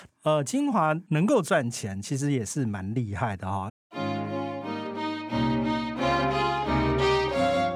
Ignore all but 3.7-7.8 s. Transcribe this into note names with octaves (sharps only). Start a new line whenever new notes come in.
G#2 D#3 G#3 C#4 F4
C#4 F4
G#2 G3 A#3 D#4
D#4
C2 A#2 G3 C#4 D#4
D#4
C#2 C#3 G3 C4 C#4 F4
F4 G#4
C#2 C3 G3 A#3 D#4
D#4 G4
G2 F3 C4 C#5 F5